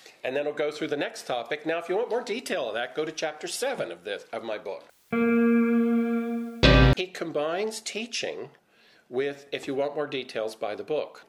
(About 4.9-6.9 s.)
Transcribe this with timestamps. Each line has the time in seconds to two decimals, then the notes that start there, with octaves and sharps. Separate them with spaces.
5.13 A#3
6.63 A1 C3 G3 C4 D#4 D5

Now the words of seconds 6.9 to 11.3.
He combines teaching with if you want more details buy the book.